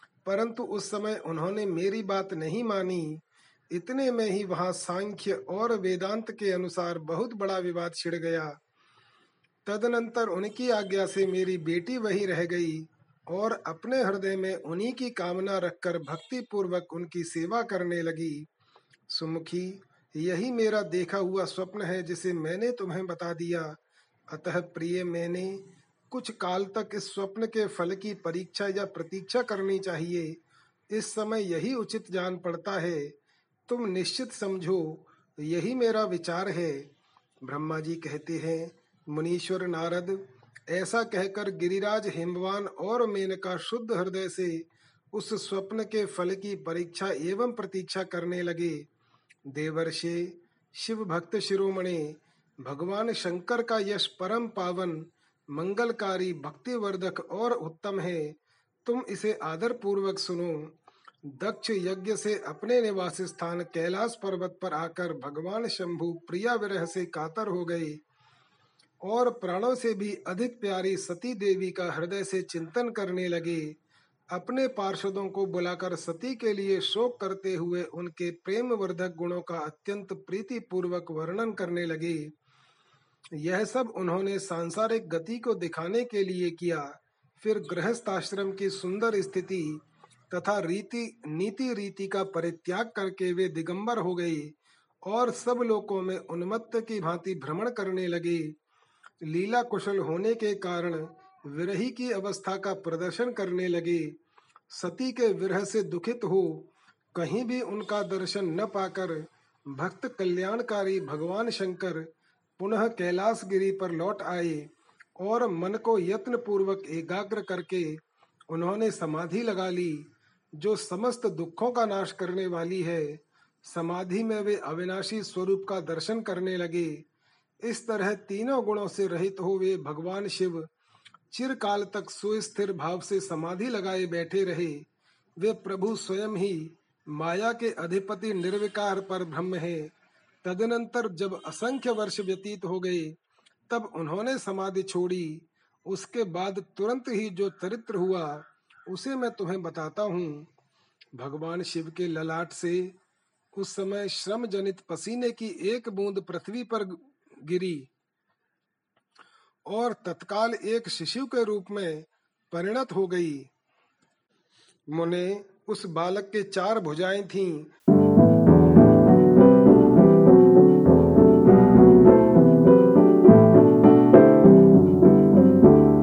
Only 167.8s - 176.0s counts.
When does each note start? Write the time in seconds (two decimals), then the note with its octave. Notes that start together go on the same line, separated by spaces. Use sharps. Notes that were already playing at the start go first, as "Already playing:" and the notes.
167.88 G2 D3 A3
168.17 A2 E3 B3
168.47 E2 D3 F#3
168.76 A2 E3 B3 D4 G4
169.06 D3 F#3 B3 F#4
169.36 C3 G3 C4 G4 B4
169.66 C2 B2 A3 D4
169.96 E3 G3 C4 G4 B4
170.25 B2 F#3 C4 F#4
170.55 D3 F#3 C4 F#4 A4
170.85 E2 B2 A3 C4
171.15 C3 F#3 A3 D4 A4
171.45 C2 B2 F#3 B3
171.74 D2 C3 F#3 B3 F#4
172.05 B2 A3 E4 A4 C5
172.34 C3 E3 B3
172.64 F#3 C4 G4 B4
172.94 F#3 A3 D4 G4
173.24 A2 E3 A3 E4 G4
173.53 B2 A3 D4
173.83 B2 A3 D4 F#4 A4
174.13 D3 A3 E4 G4 C5
174.43 C2 C3 E3 G3 C4
174.73 F#2 D3 F#3
175.02 D3 G3 B3 E4
175.33 G2 F#3 C4
175.62 D2 D3 A3 E4 G4